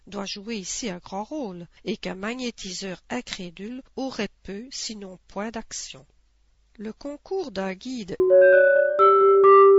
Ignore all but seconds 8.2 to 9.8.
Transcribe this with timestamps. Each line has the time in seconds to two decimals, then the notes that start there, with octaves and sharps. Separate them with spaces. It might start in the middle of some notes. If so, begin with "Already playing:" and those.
Already playing: F#4
8.30 C#5
8.41 G6
8.53 D5 F#6
8.76 D5
8.99 G4 E6
9.21 G4
9.44 G4 D6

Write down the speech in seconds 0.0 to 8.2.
doit jouer ici un grand rôle, et qu'un magnétiseur incrédule aurait peu, sinon point d'action. Le concours d'un guide